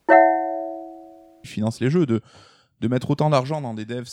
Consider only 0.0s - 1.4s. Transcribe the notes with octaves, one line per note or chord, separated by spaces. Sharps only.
E4 C#5 E5 F#5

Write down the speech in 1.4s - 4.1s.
financent les jeux, de de mettre autant d'argent dans des devs.